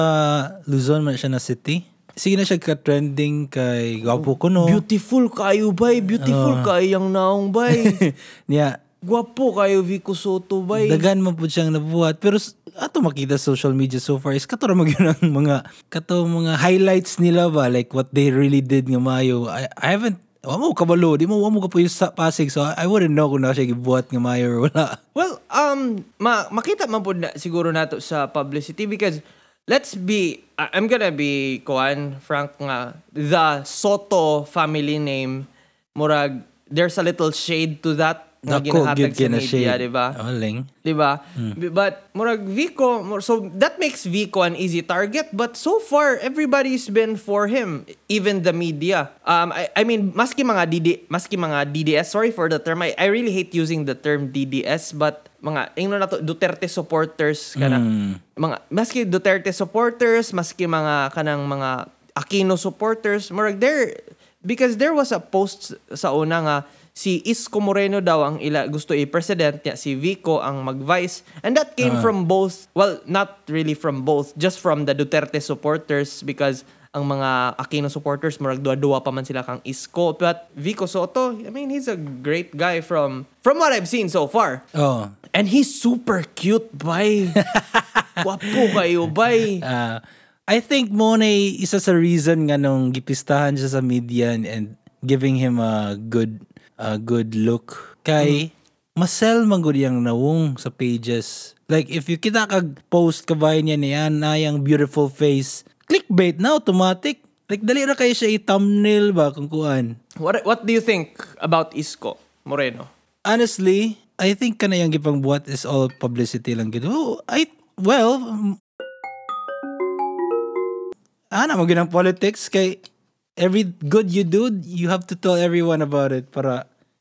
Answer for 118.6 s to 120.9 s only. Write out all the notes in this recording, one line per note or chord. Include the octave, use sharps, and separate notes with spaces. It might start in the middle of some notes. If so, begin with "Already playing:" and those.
C5
G5
D#6
C#5
C#4
F#4
G#5
F4
A#4
F#4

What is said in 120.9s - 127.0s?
ana mo ginang politics kay every good you do, you have to tell everyone about it para